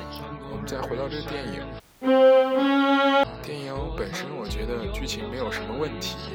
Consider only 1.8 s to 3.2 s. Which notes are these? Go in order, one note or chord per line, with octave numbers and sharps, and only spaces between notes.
C4
C#4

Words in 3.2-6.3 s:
电影本身我觉得剧情没有什么问题，